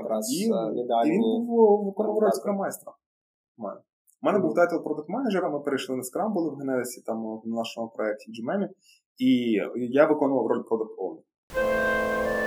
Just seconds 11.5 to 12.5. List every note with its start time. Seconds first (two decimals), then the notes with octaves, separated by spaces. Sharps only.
11.55 F2 E3 A3 C5
12.23 D5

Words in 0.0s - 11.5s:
якраз і, ідеальні... І він був роль скрам-майстра. У мене був тайтл product менеджера ми перейшли на скрам, були в Генезисі, там в нашому проєкті GMM, і я виконував роль product owner